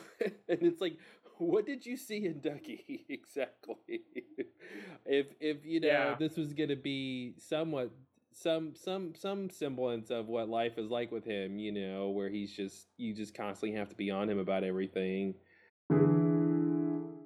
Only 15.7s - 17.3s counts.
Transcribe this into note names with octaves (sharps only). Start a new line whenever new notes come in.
D3 E3 E4 G#4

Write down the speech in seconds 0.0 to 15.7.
and it's like, what did you see in Ducky exactly? if if you know Yeah. this was going to be somewhat some some some semblance of what life is like with him, you know, where he's just you just constantly have to be on him about everything.